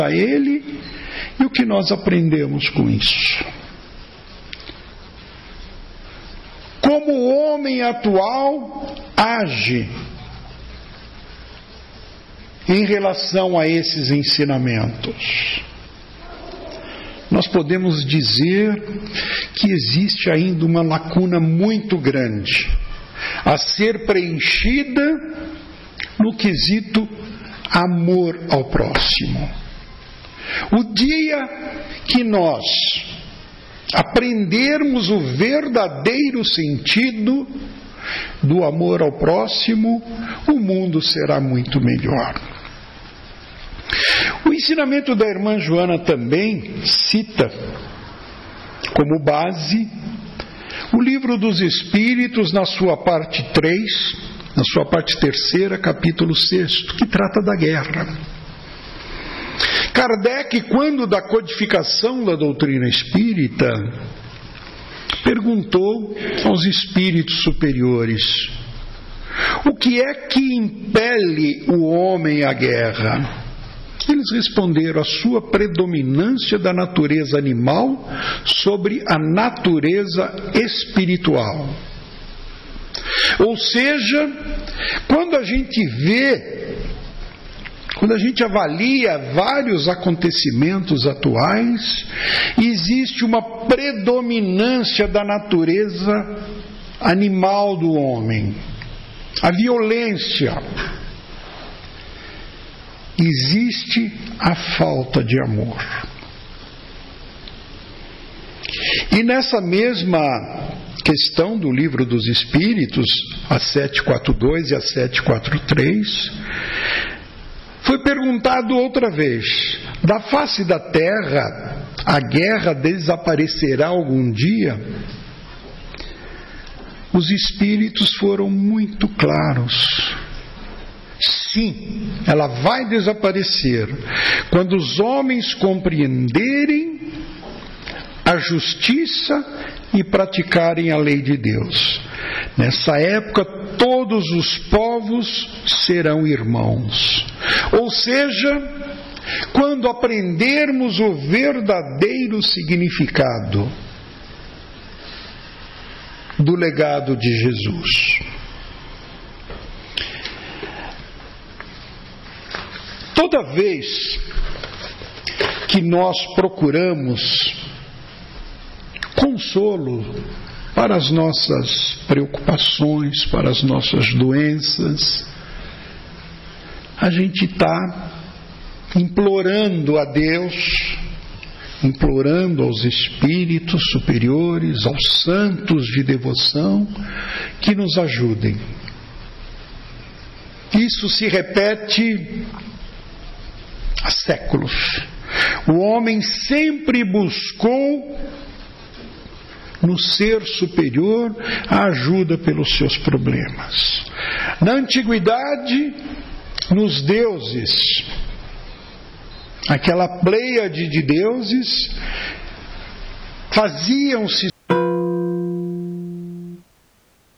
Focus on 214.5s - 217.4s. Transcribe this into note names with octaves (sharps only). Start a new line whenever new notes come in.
F3 B4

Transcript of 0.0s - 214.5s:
a ele e o que nós aprendemos com isso. Como o homem atual age em relação a esses ensinamentos? Nós podemos dizer que existe ainda uma lacuna muito grande a ser preenchida no quesito amor ao próximo. O dia que nós aprendermos o verdadeiro sentido do amor ao próximo, o mundo será muito melhor. O ensinamento da irmã Joana também cita como base o livro dos Espíritos, na sua parte 3, na sua parte terceira, capítulo 6, que trata da guerra. Kardec, quando da codificação da doutrina espírita, perguntou aos espíritos superiores: O que é que impele o homem à guerra? Eles responderam a sua predominância da natureza animal sobre a natureza espiritual. Ou seja, quando a gente vê, quando a gente avalia vários acontecimentos atuais, existe uma predominância da natureza animal do homem. A violência, existe a falta de amor. E nessa mesma questão do livro dos Espíritos, a 742 e a 743, foi perguntado outra vez: da face da terra a guerra desaparecerá algum dia? Os Espíritos foram muito claros Sim, ela vai desaparecer quando os homens compreenderem a justiça e praticarem a lei de Deus. Nessa época, todos os povos serão irmãos. Ou seja, quando aprendermos o verdadeiro significado do legado de Jesus. Toda vez que nós procuramos consolo para as nossas preocupações, para as nossas doenças, a gente está implorando a Deus, implorando aos espíritos superiores, aos santos de devoção, que nos ajudem. Isso se repete há séculos. O homem sempre buscou no ser superior a ajuda pelos seus problemas. Na antiguidade, nos deuses, aquela pleiade de deuses, faziam-se